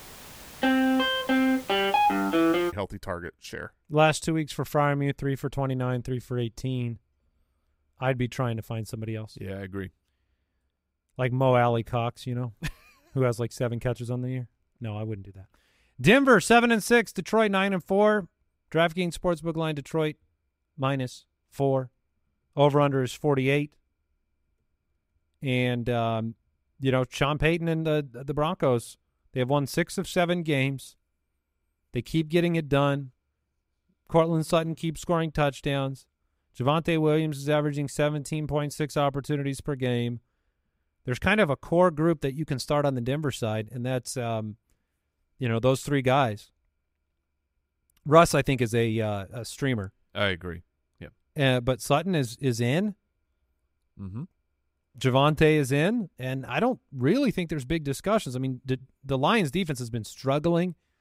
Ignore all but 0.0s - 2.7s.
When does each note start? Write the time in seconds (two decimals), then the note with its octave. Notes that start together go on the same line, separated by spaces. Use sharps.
0.63 C4
1.00 C5
1.29 C4
1.70 G3
1.94 G#5
2.10 G2
2.33 E3
2.54 F3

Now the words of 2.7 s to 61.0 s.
healthy target share. Last two weeks for Freiermuth, three for 29, three for 18. I'd be trying to find somebody else. Yeah, I agree. Like Mo Alie-Cox, you know, who has like seven catches on the year. No, I wouldn't do that. Denver, seven and six. Detroit, nine and four. DraftKings Sportsbook line, Detroit, minus four. Over under is 48. And, um, you know, Sean Payton and the, the Broncos, they have won six of seven games. They keep getting it done. Courtland Sutton keeps scoring touchdowns. Javonte Williams is averaging 17.6 opportunities per game. There's kind of a core group that you can start on the Denver side, and that's, um, you know, those three guys. Russ, I think, is a uh, a streamer, I agree. Yeah. uh, but Sutton is is in. Mm-hmm. Javonte is in, and I don't really think there's big discussions. I mean, the, the Lions' defense has been struggling,